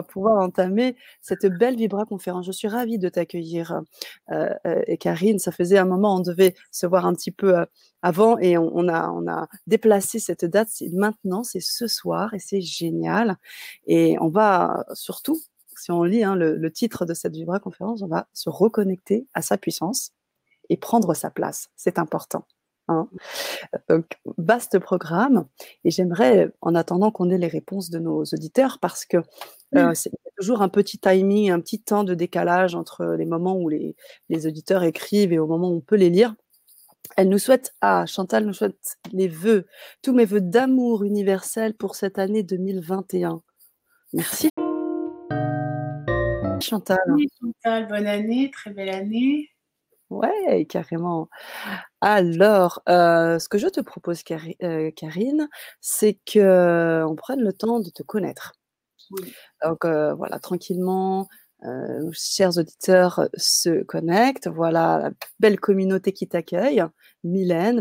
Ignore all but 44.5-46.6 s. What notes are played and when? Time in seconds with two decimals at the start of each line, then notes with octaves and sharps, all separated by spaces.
44.57 D#4 F4 A#4
45.30 B2 D3 D#5 F#5 G6
46.08 A#1 A#2 F4 C5 D5 A#6
46.42 G2 C#4 E5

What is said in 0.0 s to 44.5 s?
pouvoir entamer cette belle Vibra conférence. Je suis ravie de t'accueillir, euh, euh, et Karine. Ça faisait un moment, on devait se voir un petit peu euh, avant et on, a, on a déplacé cette date. C'est maintenant, c'est ce soir et c'est génial. Et on va surtout, si on lit hein, le, titre de cette Vibra conférence, on va se reconnecter à sa puissance et prendre sa place. C'est important. Hein. Donc, vaste programme. Et j'aimerais, en attendant qu'on ait les réponses de nos auditeurs, parce que euh, c'est toujours un petit timing, un petit temps de décalage entre les moments où les, auditeurs écrivent et au moment où on peut les lire. Elle nous souhaite, ah, Chantal nous souhaite les vœux, tous mes vœux d'amour universel pour cette année 2021. Merci